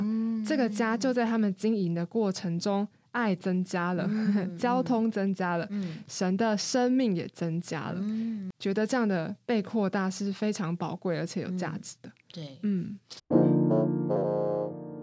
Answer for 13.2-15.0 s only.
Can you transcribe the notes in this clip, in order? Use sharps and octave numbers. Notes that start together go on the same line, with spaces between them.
G#2 D3 F3 A#3 D#4
A2
G#2
G2
G#2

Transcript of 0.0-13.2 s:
嗯这个家就在他们经营的过程中，爱增加了，交通增加了，嗯神的生命也增加了。嗯觉得这样的被扩大是非常宝贵而且有价值的。对嗯，